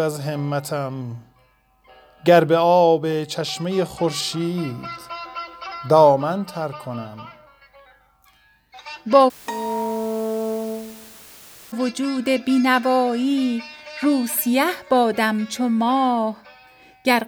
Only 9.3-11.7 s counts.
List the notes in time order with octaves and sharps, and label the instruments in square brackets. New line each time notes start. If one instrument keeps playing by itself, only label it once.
[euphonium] A3 [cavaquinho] A#5